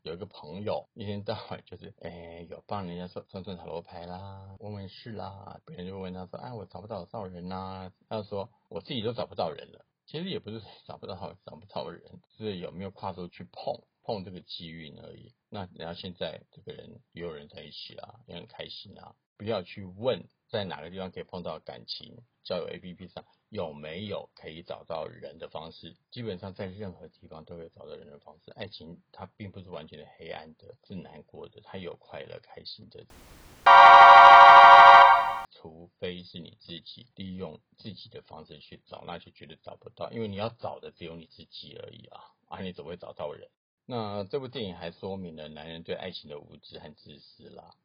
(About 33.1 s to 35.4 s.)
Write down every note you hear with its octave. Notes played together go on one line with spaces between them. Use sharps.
C#5 F5 G5 A#5 B5 D6